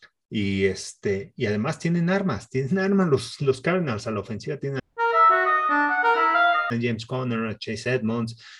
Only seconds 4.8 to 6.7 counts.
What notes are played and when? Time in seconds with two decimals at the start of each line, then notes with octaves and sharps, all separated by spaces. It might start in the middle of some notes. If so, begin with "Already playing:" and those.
4.98 A#4
5.13 E5
5.30 F#4
5.45 D#5
5.69 D4
5.90 F#5
6.03 A#4
6.16 E4
6.34 F5
6.54 D#5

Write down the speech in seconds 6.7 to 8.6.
a James Conner, a Chase Edmonds,